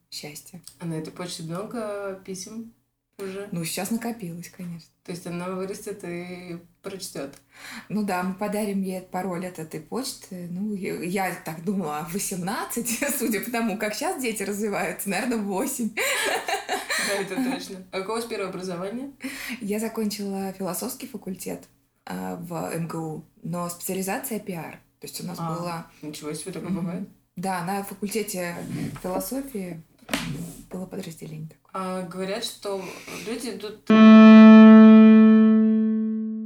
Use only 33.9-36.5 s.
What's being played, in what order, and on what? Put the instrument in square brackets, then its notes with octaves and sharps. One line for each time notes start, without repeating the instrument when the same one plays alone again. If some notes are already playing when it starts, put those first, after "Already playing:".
Already playing: [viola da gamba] A3